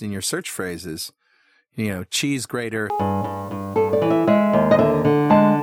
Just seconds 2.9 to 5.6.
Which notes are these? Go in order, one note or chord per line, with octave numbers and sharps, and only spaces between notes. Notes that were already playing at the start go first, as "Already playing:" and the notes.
Already playing: G#4
G2
G2
G2
G2 A4
D5
E3
E5
G#3 E5
D#2
D#5
D3 E5
D3
G#3 A5